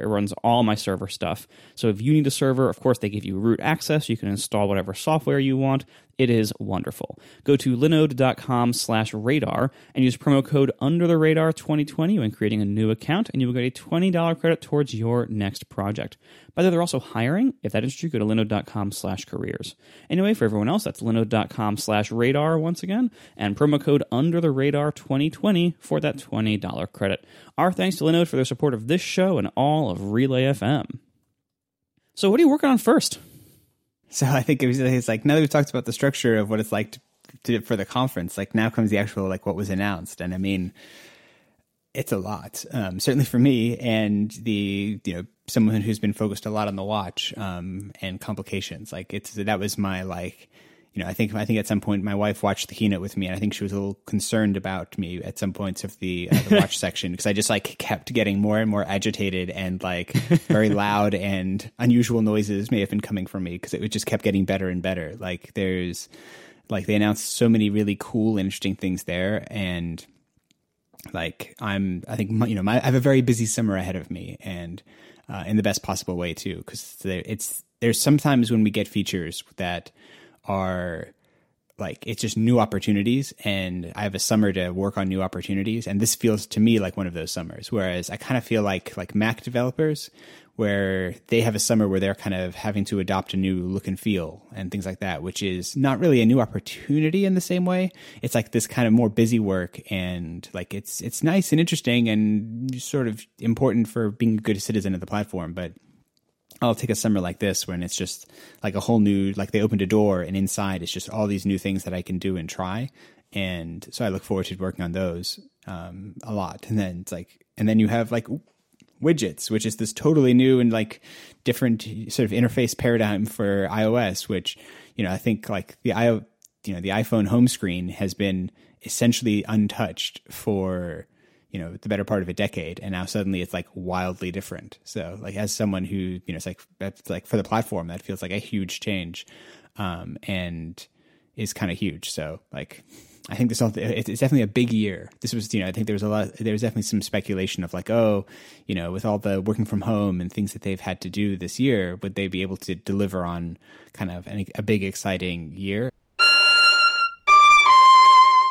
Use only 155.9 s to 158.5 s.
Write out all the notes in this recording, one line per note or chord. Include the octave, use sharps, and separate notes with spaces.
F6
D6
C6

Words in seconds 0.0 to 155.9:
It runs all my server stuff. So if you need a server, of course, they give you root access. You can install whatever software you want. It is wonderful. Go to linode.com slash radar and use promo code under the radar 2020 when creating a new account, and you will get a $20 credit towards your next project. By the way, they're also hiring. If that interests you, go to linode.com slash careers. Anyway, for everyone else, that's linode.com slash radar once again, and promo code under the radar 2020 for that $20 credit. Our thanks to Linode for their support of this show and all of Relay FM. So, what are you working on first? So I think it was, it's like now that we've talked about the structure of what it's like to, to, for the conference, like now comes the actual like what was announced, and I mean, it's a lot. Um, certainly for me and the you know someone who's been focused a lot on the watch um, and complications. Like it's that was my like you know, I think I think at some point my wife watched the keynote with me, and I think she was a little concerned about me at some points of the, uh, the watch section because I just like kept getting more and more agitated and like very loud and unusual noises may have been coming from me because it just kept getting better and better. Like there's like they announced so many really cool, interesting things there, and like I'm I think you know my, I have a very busy summer ahead of me, and uh, in the best possible way too because it's there's sometimes when we get features that are like it's just new opportunities and I have a summer to work on new opportunities and this feels to me like one of those summers. Whereas I kind of feel like like Mac developers where they have a summer where they're kind of having to adopt a new look and feel and things like that which is not really a new opportunity in the same way it's like this kind of more busy work and like it's it's nice and interesting and sort of important for being a good citizen of the platform but I'll take a summer like this when it's just like a whole new, like they opened a door and inside it's just all these new things that I can do and try. And so I look forward to working on those um, a lot. And then it's like, and then you have like widgets, which is this totally new and like different sort of interface paradigm for iOS, which, you know, I think like the i, you know, the iPhone home screen has been essentially untouched for you know the better part of a decade and now suddenly it's like wildly different. So like as someone who you know it's like that's like for the platform that feels like a huge change. Um and is kind of huge so like I think this all, it's definitely a big year. This was, you know, I think there was a lot, there was definitely some speculation of like, oh, you know, with all the working from home and things that they've had to do this year, would they be able to deliver on kind of a big, exciting year?